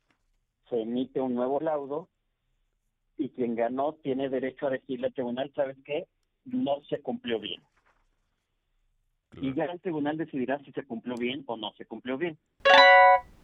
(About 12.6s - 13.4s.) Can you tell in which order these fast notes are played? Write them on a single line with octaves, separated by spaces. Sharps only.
C#5 F#5 A5 B5